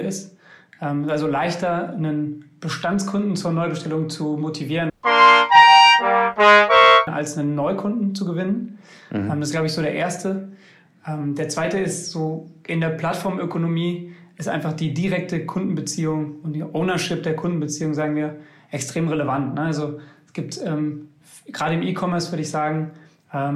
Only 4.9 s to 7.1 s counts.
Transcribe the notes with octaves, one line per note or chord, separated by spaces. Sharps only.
A#3 D4 C6
G5 A#5
G3 A#3
G#3
A#4 C5 E5 C#6